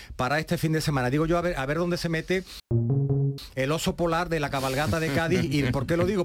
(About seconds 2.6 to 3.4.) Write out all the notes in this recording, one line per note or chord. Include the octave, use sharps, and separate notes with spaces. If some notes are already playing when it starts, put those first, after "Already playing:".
A#2
C#3
C#3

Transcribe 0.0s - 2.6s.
para este fin de semana. Digo yo, a ver, a ver dónde se mete